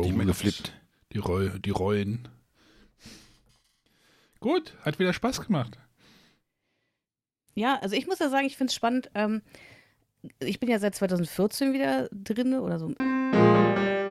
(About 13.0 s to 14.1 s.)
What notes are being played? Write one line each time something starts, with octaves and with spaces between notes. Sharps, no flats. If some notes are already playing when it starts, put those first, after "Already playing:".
Already playing: C4
A#2 F3 G#3
G3
G3